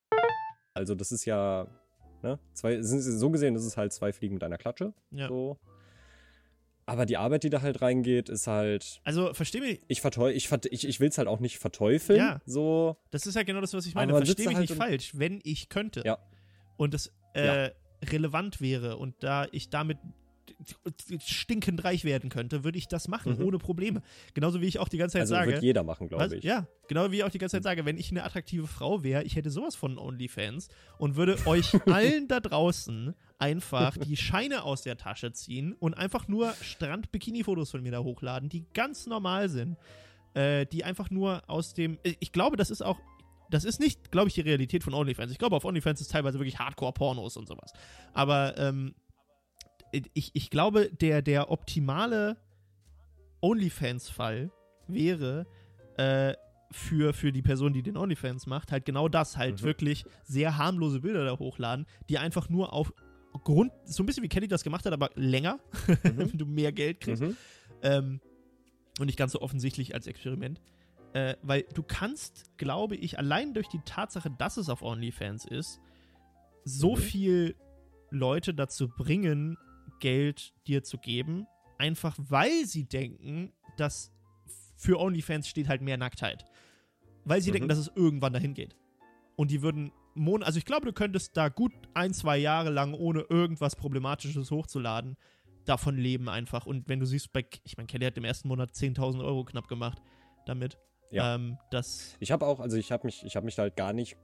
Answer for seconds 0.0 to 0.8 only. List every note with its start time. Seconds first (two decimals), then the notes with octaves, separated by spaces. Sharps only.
0.12 A4
0.18 F5
0.23 A#4
0.29 A5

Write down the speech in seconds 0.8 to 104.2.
Also das ist ja, ne, zwei, so gesehen ist es halt zwei Fliegen mit einer Klatsche. Ja. So. Aber die Arbeit, die da halt reingeht, ist halt. Also, versteh mich. Ich verteufel, ich, ich, ich will es halt auch nicht verteufeln. Ja. So. Das ist ja genau das, was ich meine. Versteh mich halt nicht falsch, wenn ich könnte. Ja. Und das äh, ja. relevant wäre und da ich damit stinkend reich werden könnte, würde ich das machen, mhm. ohne Probleme. Genauso wie ich auch die ganze Zeit also sage. Wird jeder machen, glaube ich. Ja, genau wie ich auch die ganze Zeit sage, wenn ich eine attraktive Frau wäre, ich hätte sowas von OnlyFans und würde euch allen da draußen einfach die Scheine aus der Tasche ziehen und einfach nur Strand-Bikini-Fotos von mir da hochladen, die ganz normal sind. Äh, die einfach nur aus dem. Ich glaube, das ist auch das ist nicht, glaube ich, die Realität von OnlyFans. Ich glaube, auf OnlyFans ist teilweise wirklich Hardcore-Pornos und sowas. Aber ähm, ich, ich glaube, der, der optimale OnlyFans-Fall wäre äh, für, für die Person, die den OnlyFans macht, halt genau das, halt mhm. wirklich sehr harmlose Bilder da hochladen, die einfach nur auf Grund, so ein bisschen wie Kelly das gemacht hat, aber länger, mhm. wenn du mehr Geld kriegst. Mhm. Ähm, und nicht ganz so offensichtlich als Experiment. Äh, weil du kannst, glaube ich, allein durch die Tatsache, dass es auf OnlyFans ist, so mhm. viel Leute dazu bringen, Geld dir zu geben, einfach weil sie denken, dass für OnlyFans steht halt mehr Nacktheit. Weil sie mhm. denken, dass es irgendwann dahin geht. Und die würden Mon also ich glaube, du könntest da gut ein, zwei Jahre lang, ohne irgendwas Problematisches hochzuladen, davon leben einfach. Und wenn du siehst, bei, ich meine, Kelly hat im ersten Monat 10.000 Euro knapp gemacht damit. Ja. Ähm, das ich habe auch, also ich habe mich, ich habe mich halt gar nicht